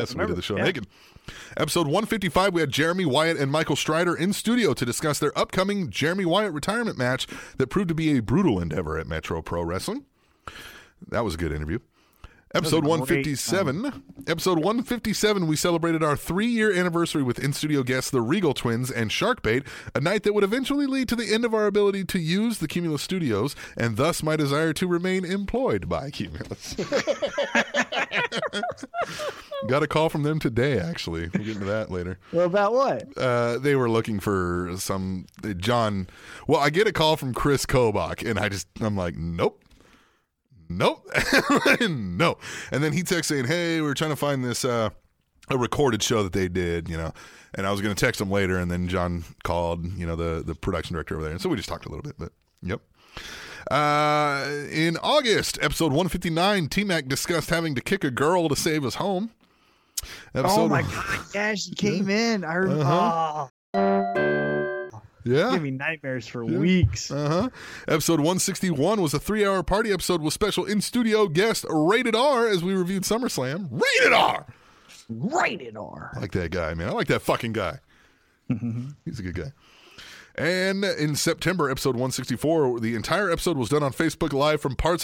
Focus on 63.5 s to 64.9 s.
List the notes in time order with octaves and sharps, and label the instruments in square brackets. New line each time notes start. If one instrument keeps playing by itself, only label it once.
[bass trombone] G3 [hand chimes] F5
[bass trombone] D2 [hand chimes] F#4 D5 G6